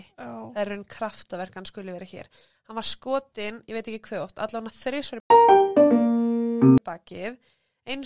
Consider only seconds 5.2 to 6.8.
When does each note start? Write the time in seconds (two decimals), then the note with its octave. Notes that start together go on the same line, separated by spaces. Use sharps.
5.30 A#4 A#5
5.48 G4 G5
5.76 D4 D5
5.91 A#3 A#4
6.62 C3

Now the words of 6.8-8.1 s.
í bakið, einu